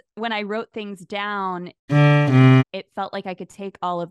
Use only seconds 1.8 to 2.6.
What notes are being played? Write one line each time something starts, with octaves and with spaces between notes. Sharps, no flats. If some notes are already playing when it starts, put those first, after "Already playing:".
D3
C3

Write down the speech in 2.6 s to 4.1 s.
it felt like I could take all of